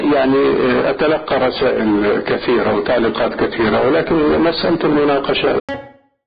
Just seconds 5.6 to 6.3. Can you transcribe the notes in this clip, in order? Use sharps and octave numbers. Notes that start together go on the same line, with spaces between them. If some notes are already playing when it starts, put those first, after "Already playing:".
C#4